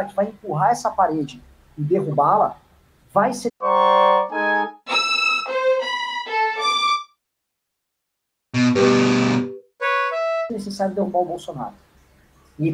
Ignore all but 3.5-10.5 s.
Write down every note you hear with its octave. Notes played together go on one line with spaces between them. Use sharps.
G3 C5 D5 F#5 A#5 C#6
G#3 D#4 A4 G#5
E6
C5
B5
A4
D6
B2
G2 B2 G4 B4
B4 C#5
E5